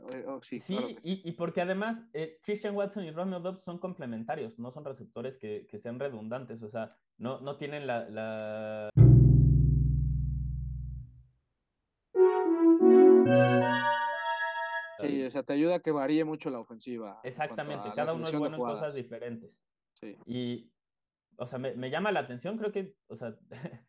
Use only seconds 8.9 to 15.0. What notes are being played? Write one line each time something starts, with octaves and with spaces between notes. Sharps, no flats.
B1 B2 D3
F#4 G#4 A#4
E4
A#3 C#4 E4 F#4
B2 B3 C#5 F#5 G6 E7
D5 A#5 F#6 G#6
E5 A#5 G#6